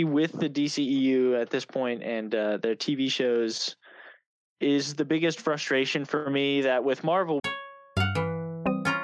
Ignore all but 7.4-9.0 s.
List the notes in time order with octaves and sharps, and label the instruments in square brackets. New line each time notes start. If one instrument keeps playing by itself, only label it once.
[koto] C#5
[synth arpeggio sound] G2 [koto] F5 F#5
[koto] E3
[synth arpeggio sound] G3 C4 D#6
[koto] C#4 F4 A#5